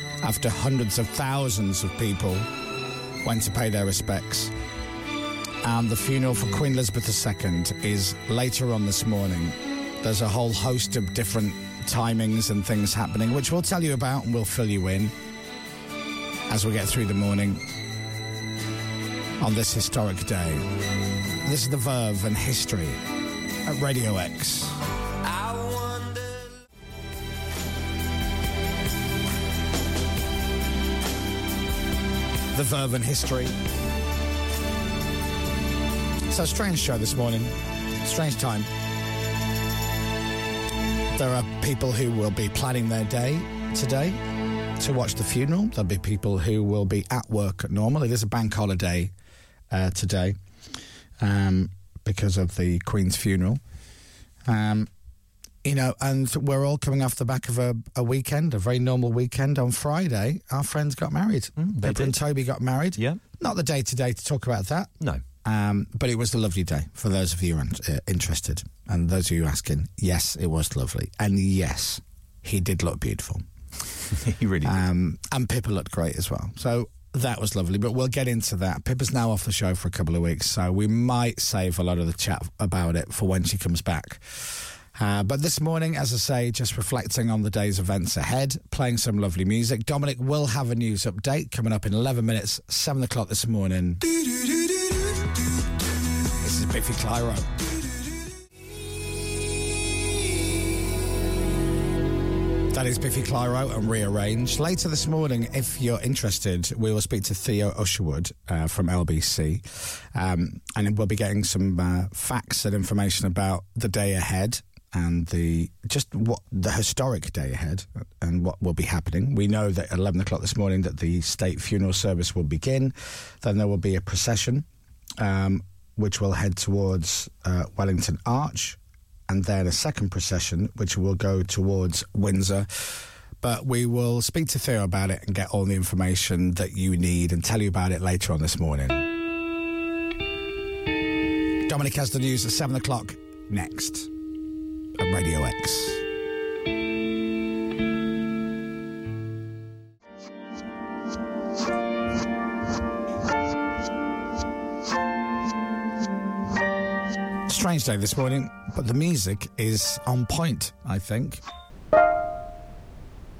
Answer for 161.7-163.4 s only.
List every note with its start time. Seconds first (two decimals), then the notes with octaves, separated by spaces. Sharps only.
161.93 D#5 F5